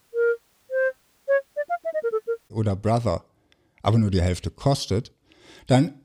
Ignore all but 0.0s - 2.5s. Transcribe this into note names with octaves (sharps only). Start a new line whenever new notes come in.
A#4
C5
C#5
D5
F5
E5
D#5
A#4
A4
A#4